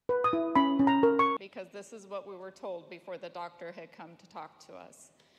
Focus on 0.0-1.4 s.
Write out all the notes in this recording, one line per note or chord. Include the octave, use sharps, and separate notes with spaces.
B4
D#6
E4
C#4 B5
C#4
A#5
A#4
C#6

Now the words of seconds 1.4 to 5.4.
because this is what we were told before the doctor had come to talk to us.